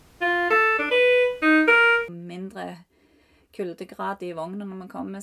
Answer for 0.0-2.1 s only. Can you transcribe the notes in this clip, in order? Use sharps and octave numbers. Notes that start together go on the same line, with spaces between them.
F4
A4
D4
B4
D#4
A#4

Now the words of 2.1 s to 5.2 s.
mindre kuldegrad i vogna når vi kommer,